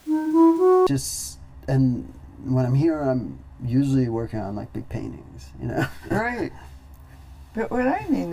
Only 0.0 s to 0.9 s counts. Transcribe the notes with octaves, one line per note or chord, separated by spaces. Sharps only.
D#4
E4
F#4